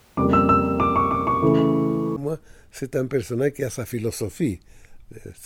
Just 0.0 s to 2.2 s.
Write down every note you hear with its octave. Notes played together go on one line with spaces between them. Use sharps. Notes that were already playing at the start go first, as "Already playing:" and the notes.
F2 C#3 G3 A#3 D6
E6
E6
D6
C#6
D6
C#6
C#3 E3 A3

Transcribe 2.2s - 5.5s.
moi, c'est un personnage qui a sa philosophie.